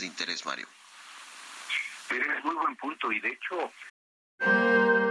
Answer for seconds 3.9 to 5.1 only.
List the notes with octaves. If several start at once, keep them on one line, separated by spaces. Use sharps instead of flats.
G3 A#3 C5 G6